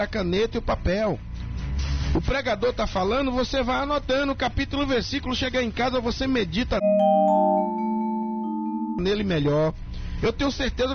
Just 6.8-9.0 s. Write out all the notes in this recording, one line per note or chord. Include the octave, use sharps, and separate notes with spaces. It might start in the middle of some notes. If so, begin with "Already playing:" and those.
Already playing: G3 A#3 D#5
G3
G5
D4
A5
F4
A3
A3
A3
A3
D#4
A#3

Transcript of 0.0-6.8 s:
a caneta e o papel. O pregador está falando, você vai anotando o capítulo, o versículo, chegar em casa, você medita